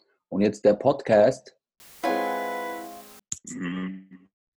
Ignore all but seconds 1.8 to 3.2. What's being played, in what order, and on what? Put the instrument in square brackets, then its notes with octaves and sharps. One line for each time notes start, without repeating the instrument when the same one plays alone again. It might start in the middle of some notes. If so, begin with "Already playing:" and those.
[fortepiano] G#3 C4 C#5 [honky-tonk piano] E4 F#5 [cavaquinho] F4 G#5 [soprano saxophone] B4